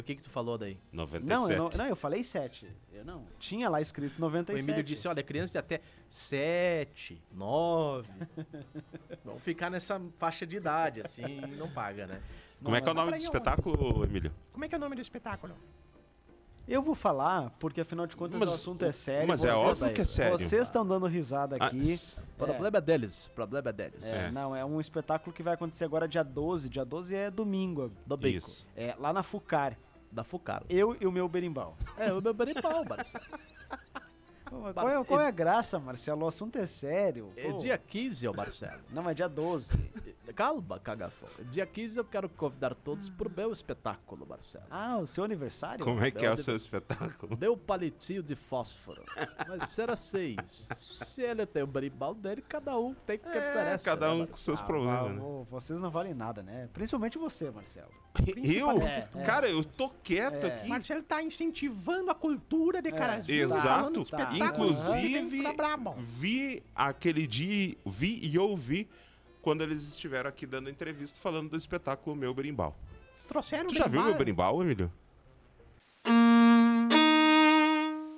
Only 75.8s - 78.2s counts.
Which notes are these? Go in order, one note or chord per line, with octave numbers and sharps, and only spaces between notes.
A#3
D#4